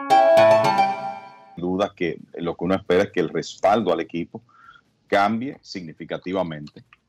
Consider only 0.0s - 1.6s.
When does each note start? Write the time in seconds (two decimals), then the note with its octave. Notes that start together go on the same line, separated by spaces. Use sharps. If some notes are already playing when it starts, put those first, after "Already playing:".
Already playing: C#4
0.10 E4 G5
0.37 A2 F#5
0.51 A5
0.64 G3 A5
0.78 G5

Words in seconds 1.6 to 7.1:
duda que lo que uno espera es que el respaldo al equipo cambie significativamente,